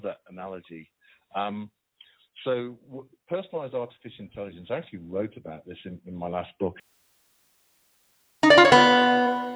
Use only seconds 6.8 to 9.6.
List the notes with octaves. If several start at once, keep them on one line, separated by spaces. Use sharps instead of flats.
D#4
D5
F4
C#5
B3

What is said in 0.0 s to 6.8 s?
that analogy. Um, so personalized artificial intelligence, I actually wrote about this in, in my last book